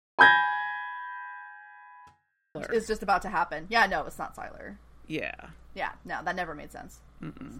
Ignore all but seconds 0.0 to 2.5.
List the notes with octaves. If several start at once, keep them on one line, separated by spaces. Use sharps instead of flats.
G#5 B5 G6 G#6 A#6